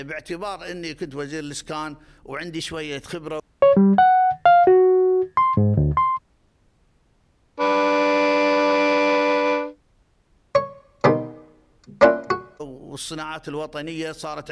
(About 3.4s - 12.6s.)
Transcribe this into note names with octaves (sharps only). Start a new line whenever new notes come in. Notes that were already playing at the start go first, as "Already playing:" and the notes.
C#5
G3
F#5
F5
F#4
C6
G#2
D2
C6
D4 B4
C#5 C#6
B2 D#3 B3 C4 D#4 G4
A#3 C#4 D4 E4 F4 F#5
F#4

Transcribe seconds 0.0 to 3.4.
باعتبار إني كنت وزير الإسكان وعندي شوية خبرة